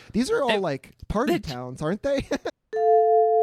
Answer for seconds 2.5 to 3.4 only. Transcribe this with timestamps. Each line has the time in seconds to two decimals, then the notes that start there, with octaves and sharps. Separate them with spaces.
2.73 A4 F5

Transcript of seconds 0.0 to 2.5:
These are all And like party the- towns, aren't they?